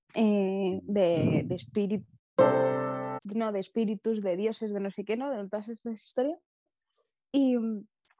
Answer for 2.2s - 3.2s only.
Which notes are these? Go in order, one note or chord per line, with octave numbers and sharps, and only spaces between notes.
C3 G3 D4 A4 C5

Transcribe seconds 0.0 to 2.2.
eh, de, de,